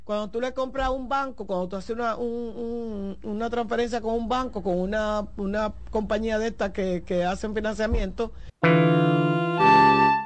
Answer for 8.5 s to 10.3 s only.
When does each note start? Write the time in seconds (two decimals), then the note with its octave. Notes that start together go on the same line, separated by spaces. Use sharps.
8.63 D3 E3 F4
9.60 C#2 G4 A5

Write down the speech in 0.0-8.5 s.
Cuando tú le compras a un banco, cuando tú haces una, un- un- una transferencia con un banco, con una, una compañía de estas que, que hacen financiamiento,